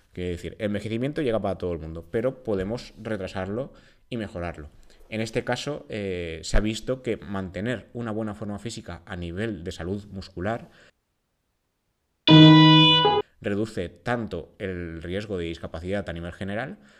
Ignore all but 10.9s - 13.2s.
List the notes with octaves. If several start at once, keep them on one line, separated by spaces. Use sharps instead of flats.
D#3 D#4 B4
G#4